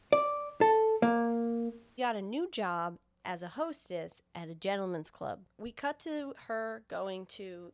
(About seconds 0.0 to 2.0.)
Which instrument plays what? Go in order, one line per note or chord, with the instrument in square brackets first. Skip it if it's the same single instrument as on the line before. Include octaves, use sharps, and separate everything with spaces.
[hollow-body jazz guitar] D5
A4
A#3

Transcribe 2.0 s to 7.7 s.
got a new job as a hostess at a gentleman's club. We cut to her going to